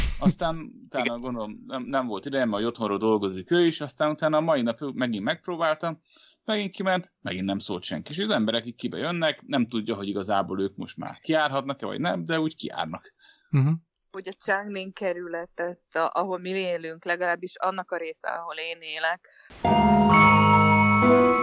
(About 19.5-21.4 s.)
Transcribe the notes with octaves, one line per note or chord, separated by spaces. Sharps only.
D2 E3 G#3 F5 A#5
G#2 D#3 C#6 E6 C#7
B3 E4 F4